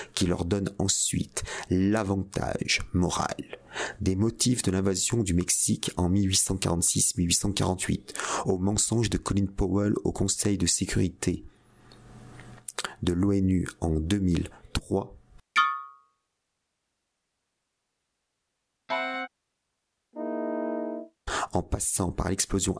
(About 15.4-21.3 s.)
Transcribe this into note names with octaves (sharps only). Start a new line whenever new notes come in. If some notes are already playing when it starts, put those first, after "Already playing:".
C#6 D#6 F6 A6 C#7 D7
C4 E5 F#5 A5 B5
A#3 D#4 E4 G#4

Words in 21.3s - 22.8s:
en passant par l'explosion